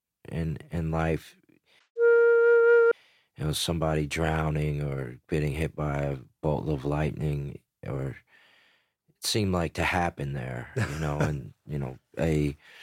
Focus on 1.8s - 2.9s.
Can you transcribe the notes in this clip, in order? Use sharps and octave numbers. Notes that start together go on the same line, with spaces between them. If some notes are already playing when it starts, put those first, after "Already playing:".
A#4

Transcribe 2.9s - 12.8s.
you know somebody drowning or getting hit by a bolt of lightning or it seemed like to happen there you know and you know a